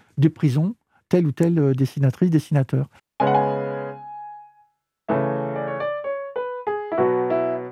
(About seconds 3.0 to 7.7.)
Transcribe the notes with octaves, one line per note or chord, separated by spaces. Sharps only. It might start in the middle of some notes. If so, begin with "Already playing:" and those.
C#3 G#3 B3 G#5
F#5
G#5
C#3 E3 A3 E5
D5
C#5
D5
C#5
B4
G#4
E4
B2 F#3 B3 F#4
E4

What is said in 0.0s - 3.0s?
des prisons telle ou telle euh, dessinatrice, dessinateur.